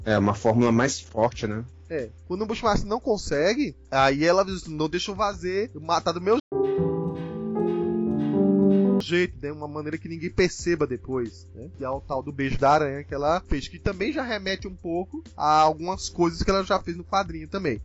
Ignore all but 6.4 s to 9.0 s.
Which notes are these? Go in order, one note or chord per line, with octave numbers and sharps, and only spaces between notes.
C#3 G4
E3
E3
A3
F3 G#4
A3
D3
G3
G3
B3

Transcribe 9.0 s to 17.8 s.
jeito, né? Uma maneira que ninguém perceba depois, né? Que é o tal do beijo da aranha que ela fez, que também já remete um pouco a algumas coisas que ela já fez no quadrinho também.